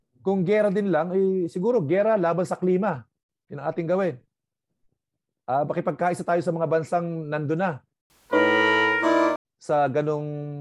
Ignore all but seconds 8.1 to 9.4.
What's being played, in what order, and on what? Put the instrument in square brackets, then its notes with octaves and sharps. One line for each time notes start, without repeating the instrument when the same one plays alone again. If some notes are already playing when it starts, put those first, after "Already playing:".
[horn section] A2 B5 [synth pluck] D#4 B4 C#5 [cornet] A#4
[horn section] A#2 D#4 D5 [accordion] E4